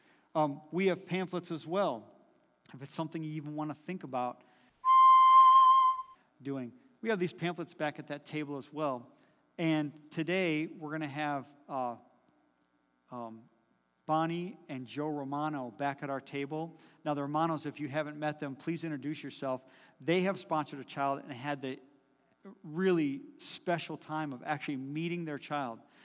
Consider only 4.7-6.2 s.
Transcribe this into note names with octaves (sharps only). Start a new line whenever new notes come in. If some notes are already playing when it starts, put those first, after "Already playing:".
C6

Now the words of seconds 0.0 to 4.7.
Um, we have pamphlets as well, if it's something you even want to think about